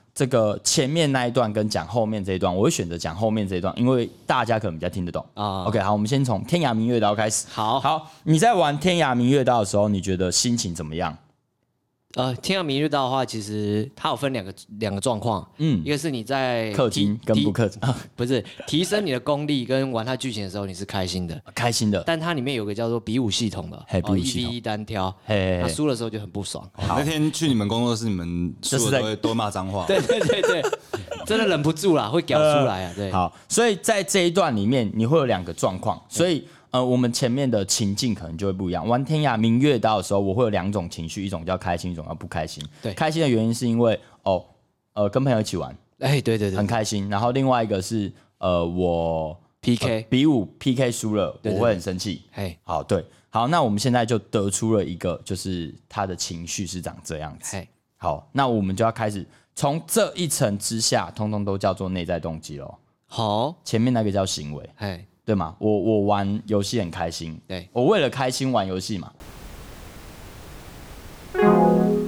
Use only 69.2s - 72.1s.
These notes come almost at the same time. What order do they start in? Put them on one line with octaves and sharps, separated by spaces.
F#4 G#4 G#3 F3 B3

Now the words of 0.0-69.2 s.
这个前面那一段跟讲后面这一段，我会选择讲后面这一段，因为大家可能比较听得懂啊 OK，好，我们先从天涯明月刀开始。好好，你在玩天涯明月刀的时候，你觉得心情怎么样？呃，天涯明月刀的话，其实它有分两个两个状况，嗯一个是你在氪金跟不氪金，不是提升你的功力跟玩它剧情的时候，你是开心的。开心的。但它里面有个叫做比武系统的，哦一比武系 v 一单挑，嘿嘿嘿那输的时候就很不爽。那天去你们工作室，你们就是在输了都会都骂脏话。对对对对，真的忍不住啦，会屌出来啊！对，好，所以在这一段里面，你会有两个状况，所以呃，我们前面的情境可能就会不一样。玩天涯明月刀的时候，我会有两种情绪，一种叫开心，一种叫不开心。对。开心的原因是因为哦，呃，跟朋友一起玩哎，对对对很开心，然后另外一个是呃，我，PK，呃比武 PK 输了，我会很生气。嘿，好，对，好，那我们现在就得出了一个，就是他的情绪是长这样子。嘿，好，那我们就要开始从这一层之下，通通都叫做内在动机咯。好，前面那个叫行为，嘿，对吗？我我玩游戏很开心，对我为了开心玩游戏嘛。